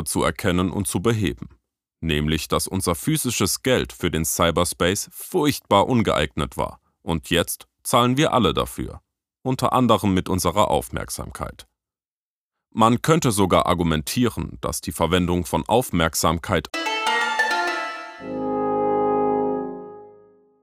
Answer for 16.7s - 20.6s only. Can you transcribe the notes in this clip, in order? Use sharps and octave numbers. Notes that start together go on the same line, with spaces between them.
E4
A4
A#3
A5
A5
F4
E4
G#1 F#3 C4 D#4 G#4